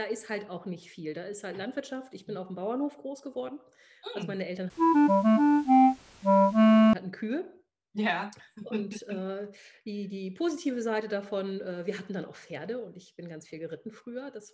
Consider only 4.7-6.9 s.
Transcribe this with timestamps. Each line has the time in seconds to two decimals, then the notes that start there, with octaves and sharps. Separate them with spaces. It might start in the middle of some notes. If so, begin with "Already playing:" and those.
4.79 E4
4.94 D4
5.08 G3
5.24 A3
5.38 D4
5.67 C4
6.25 G3
6.54 A3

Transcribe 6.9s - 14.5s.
hatten Kühe Ja. Und äh, die, die positive Seite davon, äh, wir hatten dann auch Pferde und ich bin ganz viel geritten früher, das